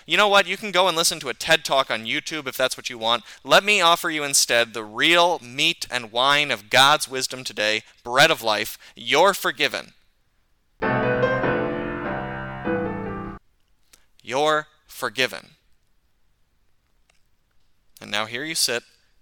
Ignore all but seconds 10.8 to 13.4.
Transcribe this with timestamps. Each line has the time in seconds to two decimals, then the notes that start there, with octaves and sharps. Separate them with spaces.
10.82 C2 B2 A3 C4 A4
11.03 B4
11.22 C5
11.43 F1 F2 D3 A3 B4
12.04 C2 C3 G3
12.65 A1 G2 E3 B4
12.85 A4
13.06 G4